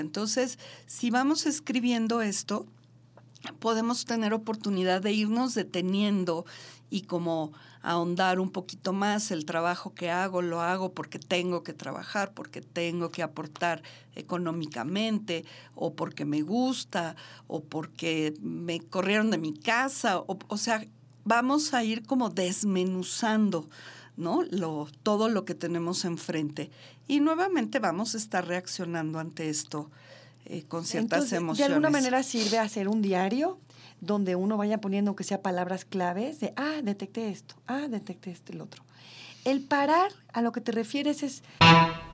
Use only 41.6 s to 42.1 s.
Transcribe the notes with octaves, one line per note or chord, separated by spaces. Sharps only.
E3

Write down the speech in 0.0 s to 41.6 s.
Entonces, si vamos escribiendo esto, podemos tener oportunidad de irnos deteniendo y como ahondar un poquito más el trabajo que hago, lo hago porque tengo que trabajar, porque tengo que aportar económicamente, o porque me gusta, o porque me corrieron de mi casa, o, o sea, vamos a ir como desmenuzando. ¿no? Lo, todo lo que tenemos enfrente. Y nuevamente vamos a estar reaccionando ante esto eh, con ciertas emociones. De alguna manera sirve hacer un diario donde uno vaya poniendo que sea palabras claves de, ah, detecté esto, ah, detecté este el otro. El parar, a lo que te refieres es,